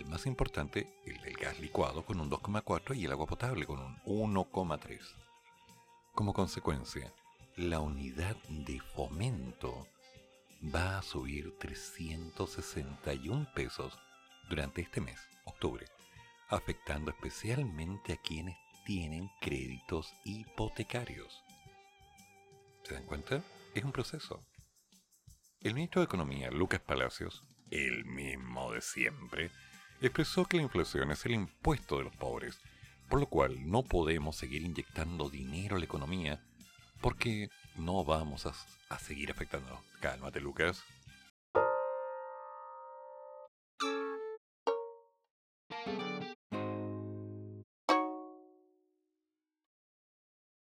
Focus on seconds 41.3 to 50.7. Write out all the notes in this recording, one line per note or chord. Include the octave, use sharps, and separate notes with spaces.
C5 D5 A5 A#5 D#6 F6
C#4 A4 D6 E6
A#4 C#5
A#4 F5 A5
G3 A3 B3 C4 G#4 A4 F5 A5
D3 F#3 D5 G5
G4
G#2 G#3 C4 D#4 F#4 C5
D#4 F#4 C#5